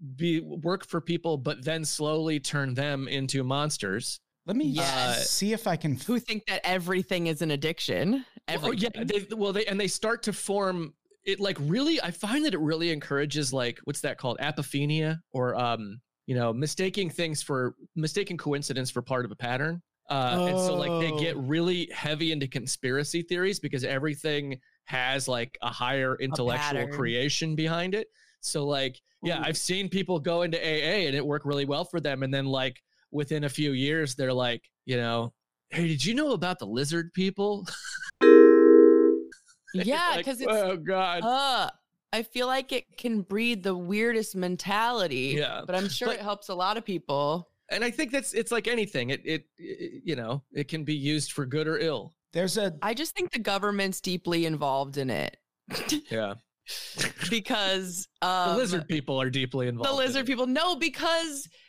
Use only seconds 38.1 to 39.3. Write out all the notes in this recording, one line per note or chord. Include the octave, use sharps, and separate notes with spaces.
C4 E4 G4 G#4 A#4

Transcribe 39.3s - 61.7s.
yeah, Like, because it's oh god, uh I feel like it can breed the weirdest mentality. Yeah. But I'm sure But- it helps a lot of people. and I think that's it's like anything. It, it it you know it can be used for good or ill. There's a I just think the government's deeply involved in it. Yeah, because the um, lizard people are deeply involved. the lizard it. people no because